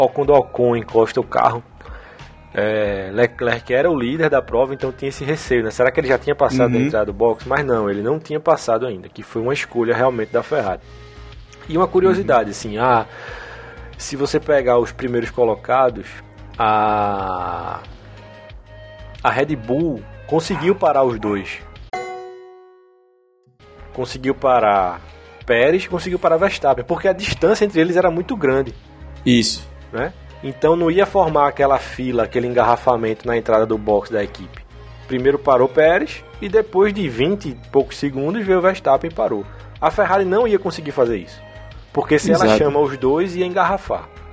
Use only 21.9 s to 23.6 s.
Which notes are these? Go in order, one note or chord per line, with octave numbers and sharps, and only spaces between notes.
F#4 B4 F#5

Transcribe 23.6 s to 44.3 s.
Conseguiu parar Pérez, conseguiu parar Verstappen, porque a distância entre eles era muito grande. Isso, né? Então não ia formar aquela fila, aquele engarrafamento na entrada do box da equipe. Primeiro parou Pérez e depois de 20 e poucos segundos veio Verstappen e parou. A Ferrari não ia conseguir fazer isso. Porque se Exato. ela chama os dois, ia engarrafar.